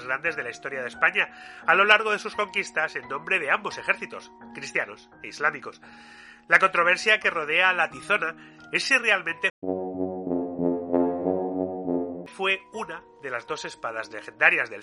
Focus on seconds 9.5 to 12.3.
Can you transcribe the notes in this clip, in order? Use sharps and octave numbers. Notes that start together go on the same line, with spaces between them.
F#2
F#2
F2
F2
F2
F#2
F#2
F2